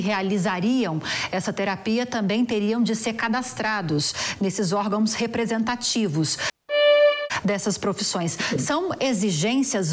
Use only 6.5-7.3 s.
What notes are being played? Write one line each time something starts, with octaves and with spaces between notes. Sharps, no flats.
D5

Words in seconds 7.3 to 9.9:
dessas profissões. São exigências